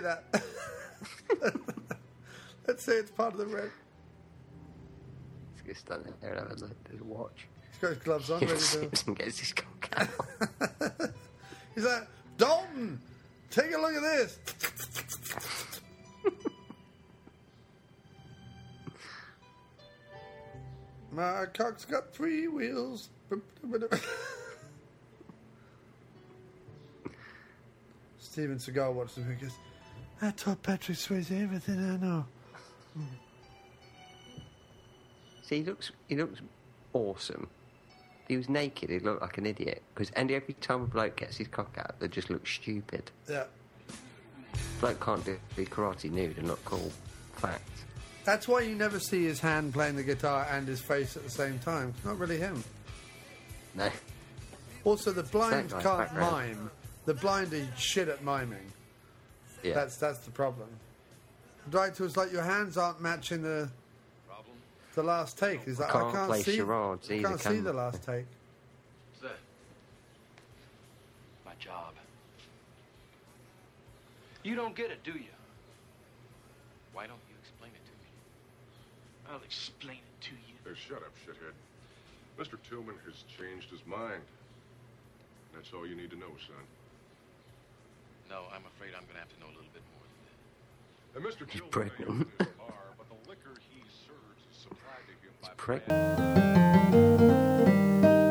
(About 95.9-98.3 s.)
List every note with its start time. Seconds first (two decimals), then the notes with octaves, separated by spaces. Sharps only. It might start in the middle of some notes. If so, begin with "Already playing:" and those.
Already playing: F2 D#3 D#4
96.17 C4
96.36 G3
96.55 F3
96.73 G3
96.92 G2 D#3 A#3
97.18 A#3
97.29 C4
97.58 A#3
97.66 G3
98.03 D#4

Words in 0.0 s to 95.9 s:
that. let's say it's part of the rent. He's to stand there and have a look at the watch. He's got his gloves on, ready to. Gets his cock out. He's like, Dalton, take a look at this. My cock's got three wheels. Steven Seagal watches and goes, I taught Patrick Swayze everything I know. See, he looks, he looks awesome. He was naked, he looked like an idiot. Because and every time a bloke gets his cock out, they just look stupid. Yeah. Bloke can't do be karate nude and look cool. Fact. That's why you never see his hand playing the guitar and his face at the same time. It's not really him. No. Also, the blind can't background. mime. The blind is shit at miming. Yeah. That's that's the problem. The director was like, "Your hands aren't matching the the last take." He's like, Can't "I can't play see. charades I can't see can the last take." What's that? My job. You don't get it, do you? Why don't you explain it to me? I'll explain it to you. Hey, shut up, shithead. Mr. Tillman has changed his mind. That's all you need to know, son. No, I'm afraid I'm gonna have to know a little bit more than And Mr. He's Tillman pregnant. may own his bar, but the liquor he serves is supplied to